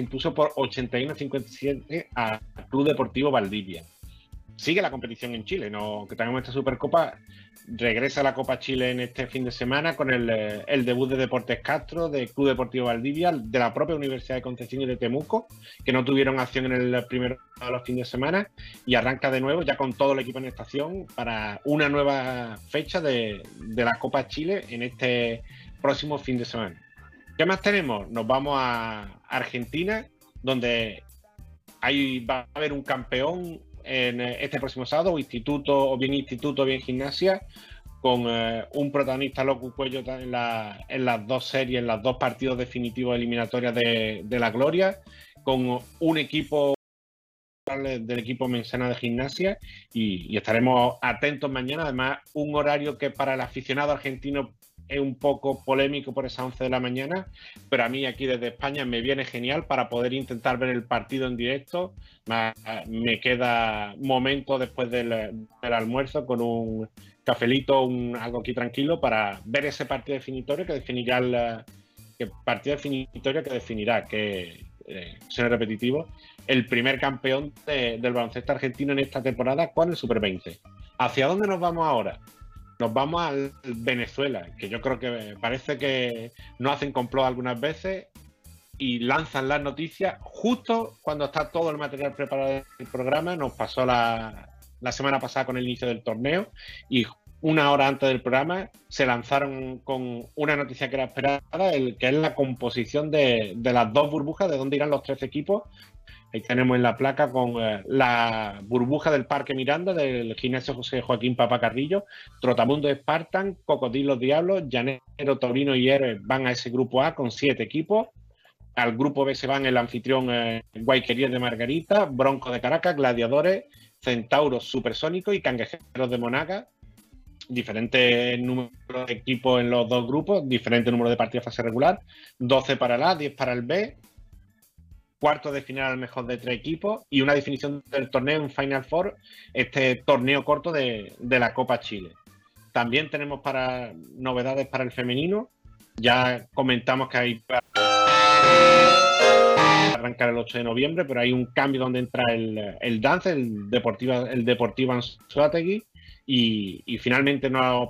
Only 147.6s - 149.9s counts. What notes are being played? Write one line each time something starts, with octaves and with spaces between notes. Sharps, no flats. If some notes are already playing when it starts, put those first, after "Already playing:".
G#2 G5 E6 F6
D3
D#2 F3 B3
F#3 F5
A#3 G#4 C5 D#5
D#3 G3 G#4 A#5 D6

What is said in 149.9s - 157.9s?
arrancar el 8 de noviembre, pero hay un cambio donde entra el, el dance, el Deportiva, el Deportivo Anzuategui, y, y, finalmente no